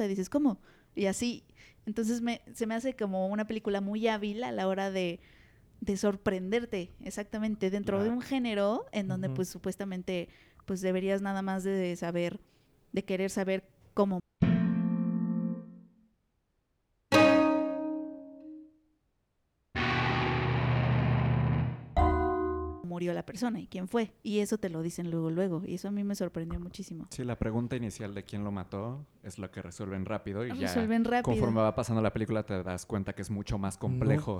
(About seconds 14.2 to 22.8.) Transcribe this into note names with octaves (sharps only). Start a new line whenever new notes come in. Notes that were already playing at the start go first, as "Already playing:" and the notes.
F3 A3 A#3 C4
C#4 D#4
D#2 B2
D#2 D#4 F#4 F5 F#5 B5 C6